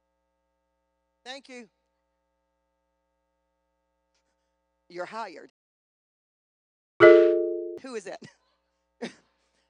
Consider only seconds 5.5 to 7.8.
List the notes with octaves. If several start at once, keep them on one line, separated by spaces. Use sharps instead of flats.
F4 G#4 A4 D#5